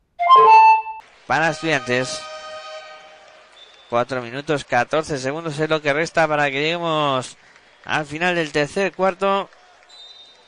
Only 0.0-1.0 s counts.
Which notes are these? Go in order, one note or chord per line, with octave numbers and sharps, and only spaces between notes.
F5
C6
A4
A5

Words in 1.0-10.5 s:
para estudiantes. 4 minutos 14 segundos es lo que resta para que lleguemos al final del tercer cuarto.